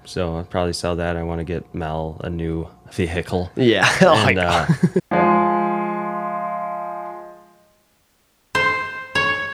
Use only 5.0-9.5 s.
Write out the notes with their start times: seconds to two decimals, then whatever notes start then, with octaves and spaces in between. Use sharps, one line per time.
5.11 F3 G#3
8.55 C5
9.15 C#5